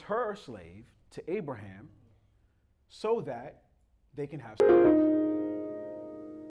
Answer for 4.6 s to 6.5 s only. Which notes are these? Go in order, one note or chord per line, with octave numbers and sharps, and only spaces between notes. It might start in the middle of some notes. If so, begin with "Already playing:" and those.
Already playing: G#4 A#4 C5
F4
D#4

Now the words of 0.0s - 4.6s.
her slave to Abraham so that they can have